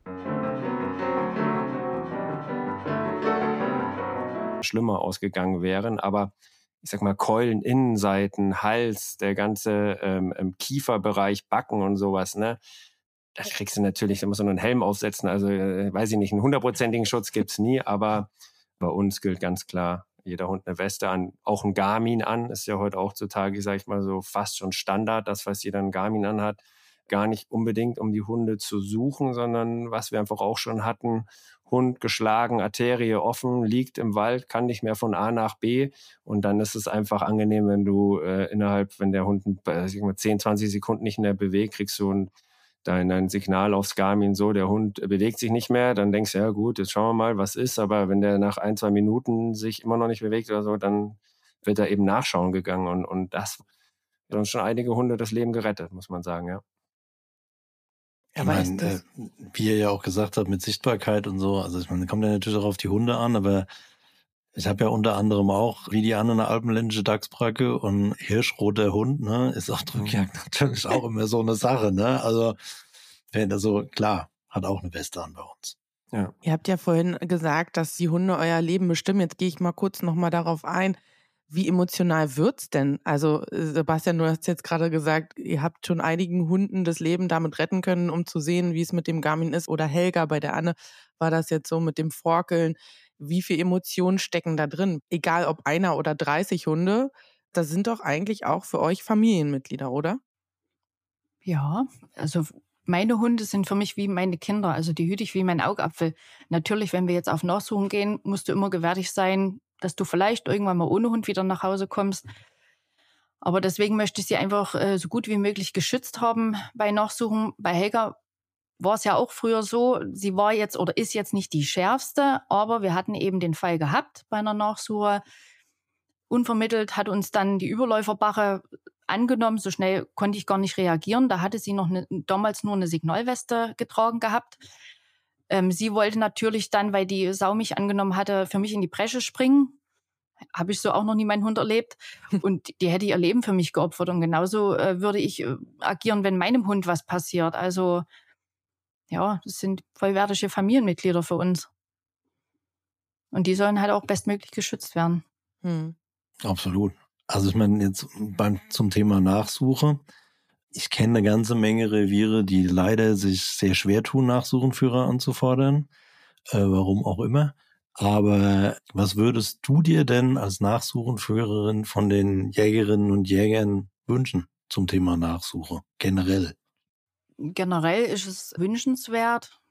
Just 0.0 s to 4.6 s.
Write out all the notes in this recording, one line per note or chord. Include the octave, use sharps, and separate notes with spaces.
F#2
D3 A3 C4
C3
F#3 B3
F#2
F#3 C4
D2
D3 F#3 A3
C3
F#3 C4 F#4
E2
B2 G3 D4
D3
G3 B3
G2
D3 A3 E4
F#3
A3 D4 F#4 A4
D2
C3 G3 B3
G2
F#3 C4 F#4 B4
B2
F#3 A3 E4